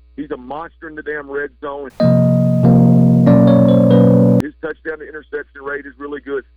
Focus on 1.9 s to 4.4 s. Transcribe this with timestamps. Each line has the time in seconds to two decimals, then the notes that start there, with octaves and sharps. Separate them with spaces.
2.00 C3 F3 A#3 D#5
2.63 C3 F3 A#3
3.26 B2 F#3 A#3 C#4 D5
3.47 C#5
3.68 C5
3.90 B2 F#3 A#3 C#4 B4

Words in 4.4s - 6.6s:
His touchdown to interception rate is really good.